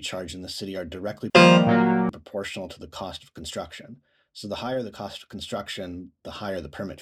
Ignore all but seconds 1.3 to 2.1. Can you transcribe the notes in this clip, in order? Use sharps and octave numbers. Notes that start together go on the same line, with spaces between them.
D#3 F3 G3 A#3
A#2 F#3 A#3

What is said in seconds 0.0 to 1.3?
charge in the city are directly